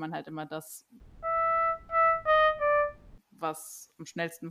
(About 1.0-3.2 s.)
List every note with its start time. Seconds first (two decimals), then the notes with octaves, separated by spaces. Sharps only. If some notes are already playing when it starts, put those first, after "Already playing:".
1.24 E5
1.92 E5
2.27 D#5
2.61 D5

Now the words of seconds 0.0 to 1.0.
man halt immer das,